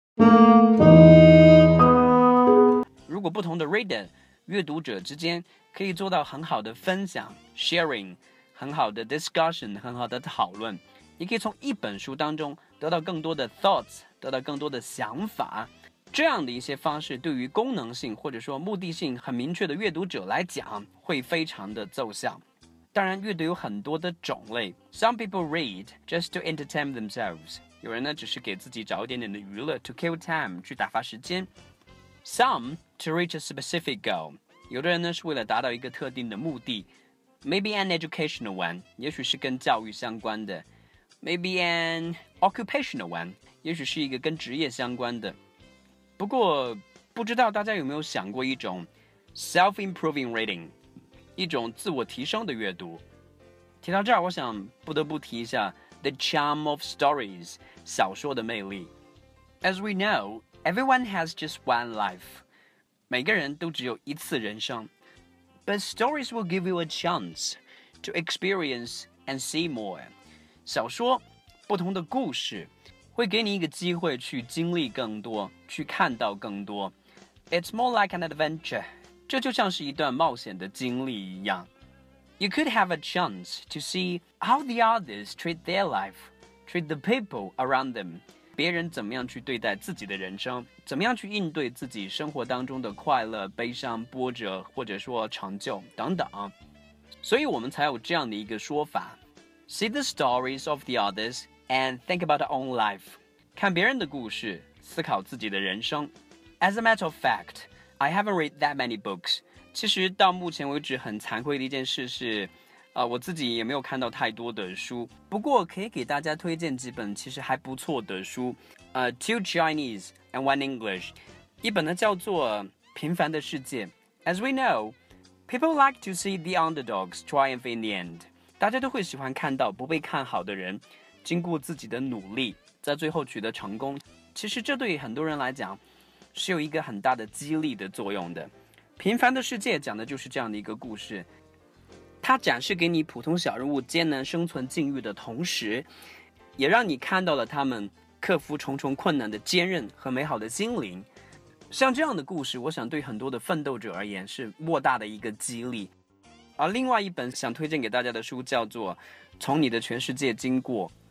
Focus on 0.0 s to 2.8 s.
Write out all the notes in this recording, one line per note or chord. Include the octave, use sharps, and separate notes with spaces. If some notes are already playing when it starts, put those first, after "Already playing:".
A3 A#3
E2 D#4
B3 D#6
G#4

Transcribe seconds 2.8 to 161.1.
如果不同的 reader 阅读者之间可以做到很好的分享 （sharing），很好的 discussion，很好的讨论。你可以从一本书当中得到更多的 thoughts，得到更多的想法。这样的一些方式，对于功能性或者说目的性很明确的阅读者来讲，会非常的奏效。当然，阅读有很多的种类。Some people read just to entertain themselves。有人呢，只是给自己找一点点的娱乐，to kill time，去打发时间。Some to reach a specific goal，有的人呢是为了达到一个特定的目的，maybe an educational one，也许是跟教育相关的；maybe an occupational one，也许是一个跟职业相关的。不过，不知道大家有没有想过一种 self-improving reading，一种自我提升的阅读。提到这儿，我想不得不提一下 the charm of stories，小说的魅力。As we know。Everyone has just one life. 每个人都只有一次人生. But stories will give you a chance to experience and see more. 小说，不同的故事，会给你一个机会去经历更多，去看到更多。It's more like an adventure. 这就像是一段冒险的经历一样。You could have a chance to see how the others treat their life, treat the people around them. 别人怎么样去对待自己的人生，怎么样去应对自己生活当中的快乐、悲伤、波折，或者说成就等等，所以我们才有这样的一个说法：see the stories of the others and think about our own life。看别人的故事，思考自己的人生。As a matter of fact, I haven't read that many books。其实到目前为止，很惭愧的一件事是。啊，我自己也没有看到太多的书，不过可以给大家推荐几本其实还不错的书。呃，Two Chinese and One English，一本呢叫做《平凡的世界》。As we know, people like to see the underdogs triumph in the end。大家都会喜欢看到不被看好的人经过自己的努力，在最后取得成功。其实这对于很多人来讲是有一个很大的激励的作用的。《平凡的世界》讲的就是这样的一个故事。它展示给你普通小人物艰难生存境遇的同时，也让你看到了他们克服重重困难的坚韧和美好的心灵。像这样的故事，我想对很多的奋斗者而言是莫大的一个激励。而另外一本想推荐给大家的书叫做《从你的全世界经过》，